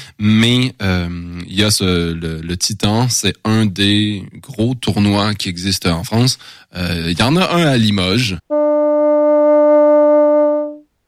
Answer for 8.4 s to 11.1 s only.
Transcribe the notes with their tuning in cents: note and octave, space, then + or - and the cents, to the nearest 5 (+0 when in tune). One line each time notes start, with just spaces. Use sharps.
D4 +25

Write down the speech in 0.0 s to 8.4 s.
Mais euh, il y a ce, le, le Titan, c'est un des gros tournois qui existent en France. Euh, Il y en a un à Limoges.